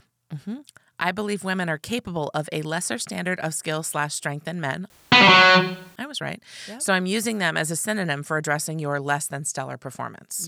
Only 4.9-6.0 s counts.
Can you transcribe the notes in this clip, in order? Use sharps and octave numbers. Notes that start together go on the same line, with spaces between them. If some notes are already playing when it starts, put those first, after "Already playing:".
B3
G3
F#3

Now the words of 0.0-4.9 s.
Mhm. I believe women are capable of a lesser standard of skill slash strength than men.